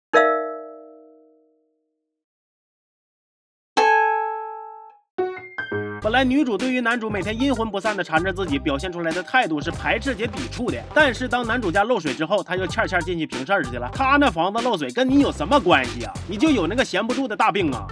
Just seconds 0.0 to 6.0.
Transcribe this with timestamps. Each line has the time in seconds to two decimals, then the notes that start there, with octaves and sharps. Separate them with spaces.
0.13 D#4 A#4 D5 E5 F5 E6
3.77 A4 G#5
5.18 F#4
5.36 C7
5.58 G6
5.71 G#2